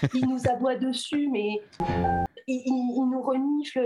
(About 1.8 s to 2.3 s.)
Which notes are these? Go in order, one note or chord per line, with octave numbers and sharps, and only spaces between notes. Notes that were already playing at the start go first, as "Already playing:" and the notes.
Already playing: F3 G#5
F2
G5